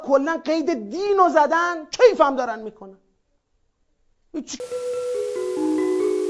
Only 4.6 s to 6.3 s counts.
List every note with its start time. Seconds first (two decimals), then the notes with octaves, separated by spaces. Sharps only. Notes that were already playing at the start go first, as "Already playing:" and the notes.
Already playing: B4
4.71 B4
4.93 B4
5.14 G#4
5.36 F#4
5.57 D#4
5.78 F#4
6.00 G#4